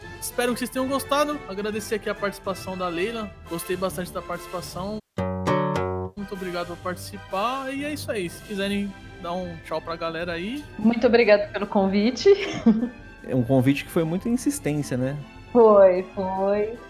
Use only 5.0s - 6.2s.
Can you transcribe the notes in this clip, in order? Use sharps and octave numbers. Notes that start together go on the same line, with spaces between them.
F#2
D3 F#3
F#2